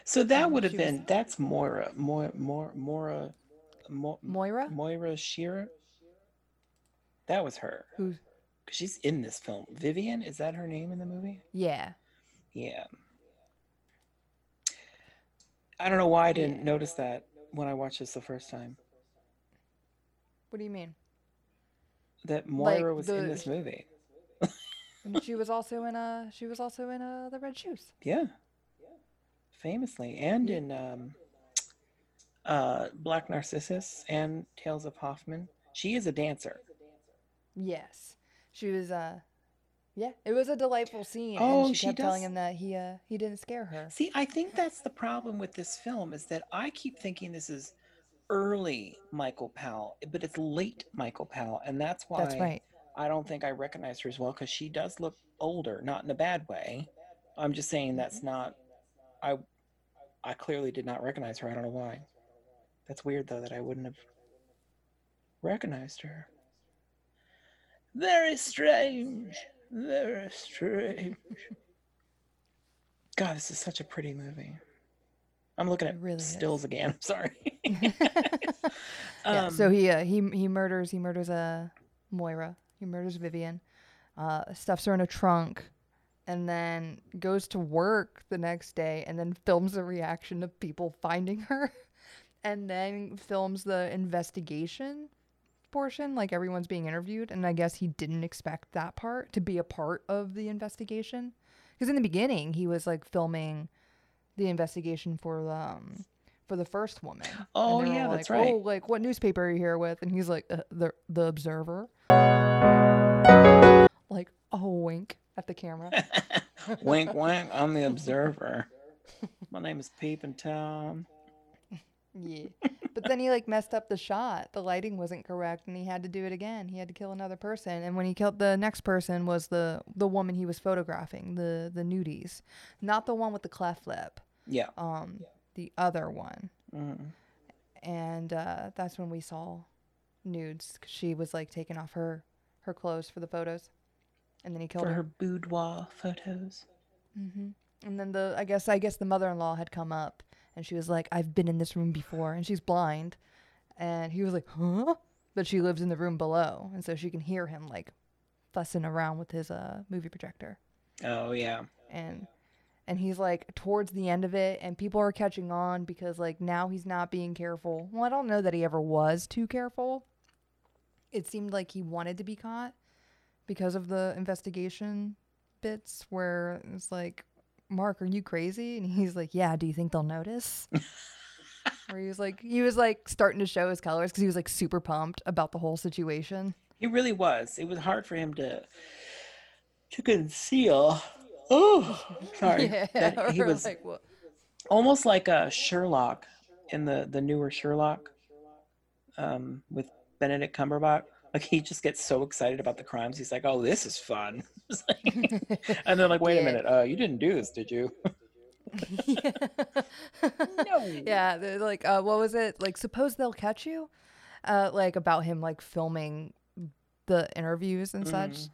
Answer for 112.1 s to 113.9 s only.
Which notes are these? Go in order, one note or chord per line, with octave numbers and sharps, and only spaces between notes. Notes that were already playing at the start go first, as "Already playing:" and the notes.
Already playing: B2 G#3 C#5 F#5
B2 G#3
F#5
F#2 F#3 B4 D#5
G#4 C#5
F#4 B4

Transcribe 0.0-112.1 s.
So that Um, would have she was- been that's Moira, Moira, Moira, Moira, Mo- Moira, Moira Shearer. That was her. who, 'Cause She's in this film. Vivian, is that her name in the movie? yeah, Yeah. I don't know why I didn't Yeah. notice that when I watched this the first time. what do you mean? That Moira Like was in this movie. And she was also in uh she was also in uh the red shoes. Yeah. Famously. And Yeah. in um uh, Black Narcissus and Tales of Hoffmann. She is a dancer. Yes, she was. Uh, yeah, it was a delightful scene, Oh, and she she kept telling him that he uh he didn't scare her. See, I think that's the problem with this film is that I keep thinking this is early Michael Powell, but it's late Michael Powell, and that's why That's right. I don't think I recognize her as well because she does look older, not in a bad way. I'm just saying that's not. I I clearly did not recognize her. I don't know why. That's weird though that I wouldn't have recognized her. Very strange. Very strange. God, this is such a pretty movie. I'm looking at really is. stills again. I'm sorry. yeah. Um, So he uh, he he murders he murders uh Moira. He murders Vivian. Uh, stuffs her in a trunk, and then goes to work the next day, and then films the reaction of people finding her, and then films the investigation portion, like everyone's being interviewed. And I guess he didn't expect that part to be a part of the investigation, because in the beginning he was like filming the investigation for the um, for the first woman. Oh, yeah, like, that's right. Oh, like what newspaper are you here with? And he's like, uh, the the Observer,